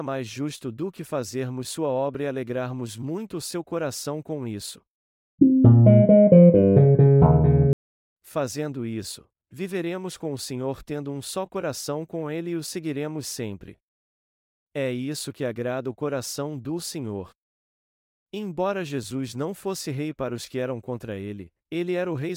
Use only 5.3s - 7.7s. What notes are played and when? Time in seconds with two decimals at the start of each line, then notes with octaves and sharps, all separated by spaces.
5.41 C4
5.64 A#2
5.86 G#3
6.09 G#3
6.32 F3
6.54 G2
6.76 C#3
6.99 C#3
7.21 D#2
7.44 C#3